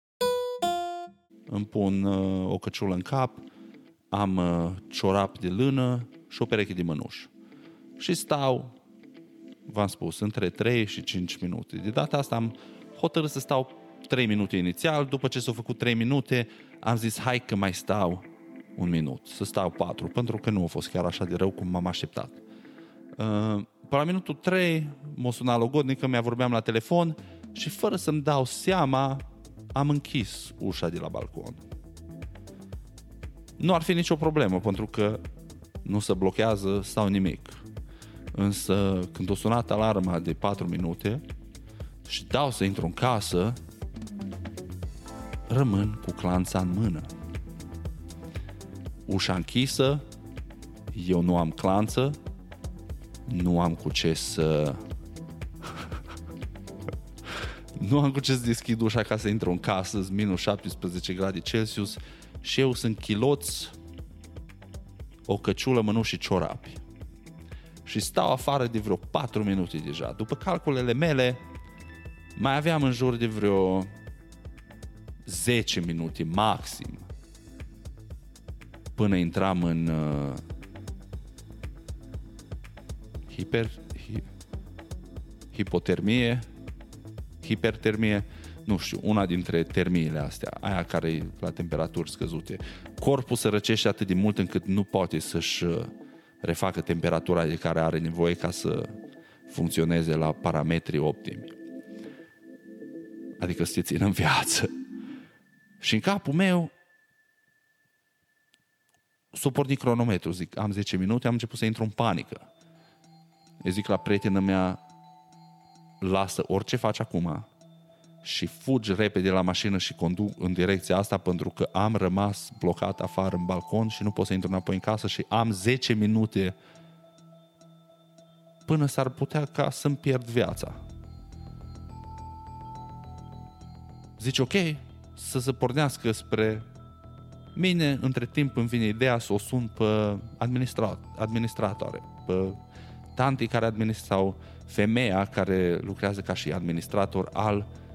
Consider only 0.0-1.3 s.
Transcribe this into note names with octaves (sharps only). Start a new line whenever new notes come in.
B4
F4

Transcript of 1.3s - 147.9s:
îmi pun uh, o căciulă în cap, am uh, ciorap de lână și o pereche de mănuși. Și stau, v-am spus, între 3 și 5 minute. De data asta am hotărât să stau 3 minute inițial, după ce s-au făcut 3 minute, am zis hai că mai stau un minut, să stau 4, pentru că nu a fost chiar așa de rău cum m-am așteptat. Uh, pe la minutul 3 m-a sunat logodnică, mi-a vorbeam la telefon și fără să-mi dau seama, am închis ușa de la balcon. Nu ar fi nicio problemă, pentru că nu se blochează sau nimic. Însă, când a sunat alarma de 4 minute și dau să intru în casă, rămân cu clanța în mână. Ușa închisă, eu nu am clanță, nu am cu ce să... nu am cu ce să deschid ușa ca să intru în casă, minus 17 grade Celsius și eu sunt chiloți, o căciulă, mănuși și ciorapi. Și stau afară de vreo 4 minute deja. După calculele mele, mai aveam în jur de vreo 10 minute maxim până intram în uh, hiper, hi, hipotermie, hipertermie, nu știu, una dintre termiile astea, aia care e la temperaturi scăzute. Corpul se răcește atât de mult încât nu poate să-și uh, refacă temperatura de care are nevoie ca să funcționeze la parametri optimi. Adică să te țină în viață. Și în capul meu s-a pornit cronometru, zic, am 10 minute, am început să intru în panică. Eu zic la prietena mea, lasă orice faci acum și fugi repede la mașină și conduc în direcția asta pentru că am rămas blocat afară în balcon și nu pot să intru înapoi în casă și am 10 minute până s-ar putea ca să-mi pierd viața. Zici, ok, să se pornească spre mine, între timp îmi vine ideea să o sun pe administra- administratoare, pe tanti care administrau femeia care lucrează ca și administrator al